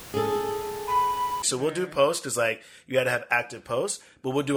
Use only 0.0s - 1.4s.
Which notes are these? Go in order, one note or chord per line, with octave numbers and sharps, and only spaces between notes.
G#4 A4
B5